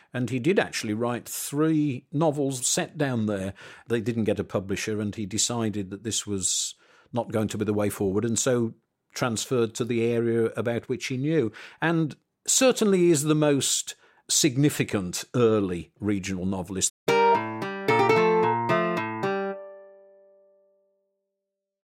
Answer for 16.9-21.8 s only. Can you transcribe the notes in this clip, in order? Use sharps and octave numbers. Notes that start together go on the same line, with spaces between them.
G3 A#4
A2
G3
A#2 A4
G4
A4
F3 A3
A#2
F3 A3
A2
G3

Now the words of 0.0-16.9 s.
And he did actually write three novels set down there. They didn't get a publisher, and he decided that this was not going to be the way forward, and so transferred to the area about which he knew. And certainly is the most significant early regional novelist.